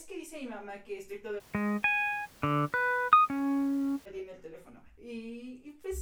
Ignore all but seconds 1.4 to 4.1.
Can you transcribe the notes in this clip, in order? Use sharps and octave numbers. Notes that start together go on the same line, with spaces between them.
G#3
G#5
D3
B4
D#6
C#4